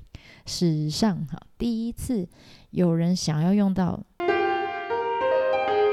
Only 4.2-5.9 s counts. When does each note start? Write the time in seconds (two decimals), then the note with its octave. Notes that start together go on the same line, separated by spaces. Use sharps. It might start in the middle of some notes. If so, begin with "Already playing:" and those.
Already playing: F4
4.28 G4
4.90 A#4
5.21 C5
5.31 D#5
5.53 G5
5.68 G#4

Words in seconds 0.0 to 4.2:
史上哈第一次有人想要用到